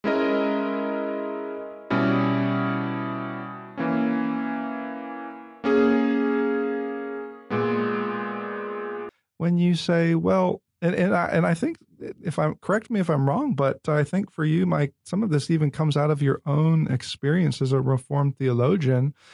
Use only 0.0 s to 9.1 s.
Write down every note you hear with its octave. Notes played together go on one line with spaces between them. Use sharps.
G#3 C#4 E4 A#4 D#5
B2 G3 C#4 E4
E3 A#3 C#4
A#3 C#4 G#4
A#2 G#3 B3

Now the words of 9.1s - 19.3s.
when you say, well, and, and I, and I think if I'm correct me if I'm wrong, but I think for you, Mike, some of this even comes out of your own experience as a Reformed theologian.